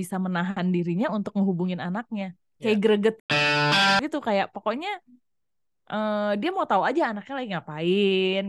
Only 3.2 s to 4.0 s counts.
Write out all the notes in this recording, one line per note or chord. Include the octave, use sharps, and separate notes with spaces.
D3
G3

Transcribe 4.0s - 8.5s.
gitu, kayak pokoknya eh, dia mau tahu aja anaknya lagi ngapain